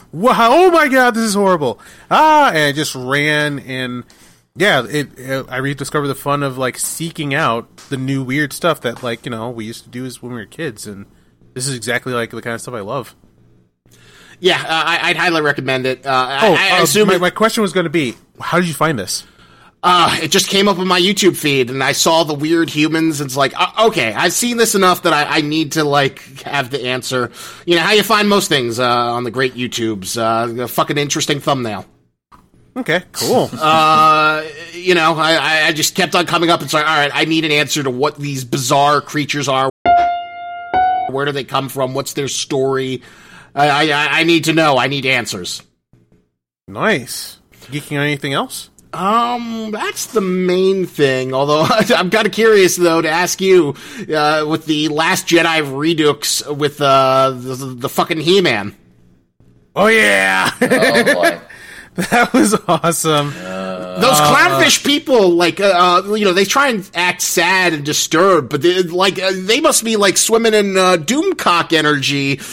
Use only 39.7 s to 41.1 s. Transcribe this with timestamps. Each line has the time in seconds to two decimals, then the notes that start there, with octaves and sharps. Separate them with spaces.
39.86 F5
40.74 F#5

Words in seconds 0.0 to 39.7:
Wow! Oh my God, this is horrible. Ah, and I just ran and yeah, it, it. I rediscovered the fun of like seeking out the new weird stuff that like you know we used to do as when we were kids, and this is exactly like the kind of stuff I love. Yeah, uh, I, I'd highly recommend it. Uh, Oh, I, I uh, assume my, it- my question was going to be, how did you find this? Uh, it just came up on my YouTube feed, and I saw the weird humans. And it's like, uh, okay, I've seen this enough that I, I, need to like have the answer. You know how you find most things uh, on the great YouTubes. Uh, a fucking interesting thumbnail. Okay, cool. uh, you know, I, I just kept on coming up and saying, all right, I need an answer to what these bizarre creatures are.